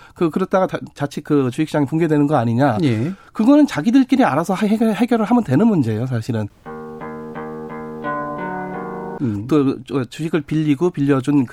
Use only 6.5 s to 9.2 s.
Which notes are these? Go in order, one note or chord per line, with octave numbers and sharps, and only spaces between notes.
D#2
D#2
D#2
D#2
D3
F#3
D#2